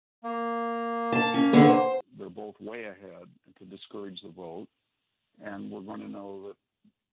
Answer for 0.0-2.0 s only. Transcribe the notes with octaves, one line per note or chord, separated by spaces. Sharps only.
A#3
A5
C#4
D3 B3 G#4
C5